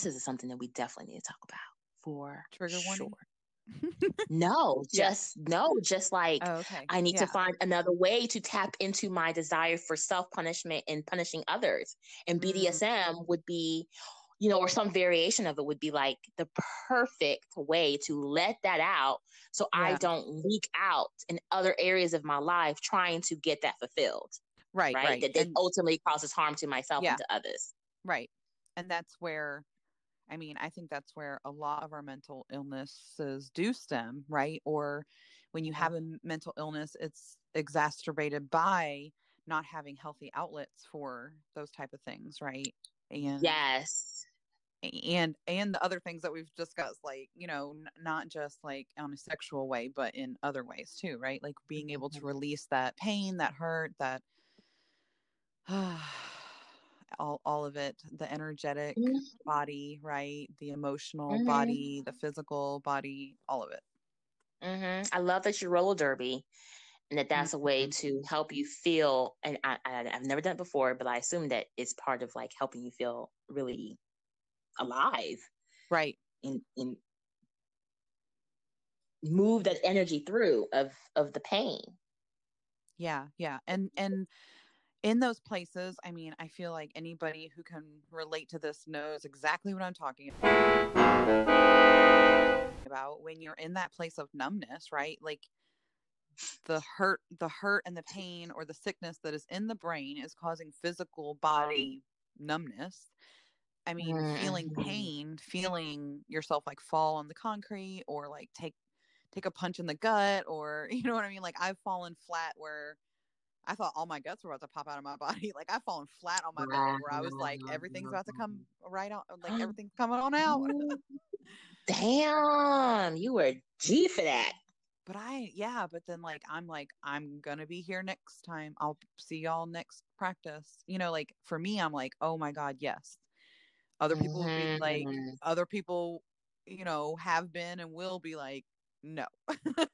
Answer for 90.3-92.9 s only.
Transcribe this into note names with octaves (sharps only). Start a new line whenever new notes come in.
A#2 G#3 A3 B3 E4
G#2 B2 F#3 G#3 A#3
A2
A3 C4 D#4 E4 G#4 B4